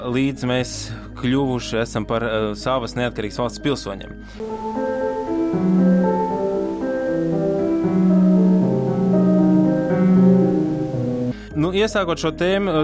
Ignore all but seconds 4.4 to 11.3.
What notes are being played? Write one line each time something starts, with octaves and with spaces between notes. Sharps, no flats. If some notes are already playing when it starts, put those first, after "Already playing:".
Already playing: A3
A4
C4
A4
E4
F#3
C4
A4
G3
E4
C4
E3
G3
E4
F#3
D#4
A3
C3
F#3
D#4
D#3
C4
F#3
C3
D#3
C4
B2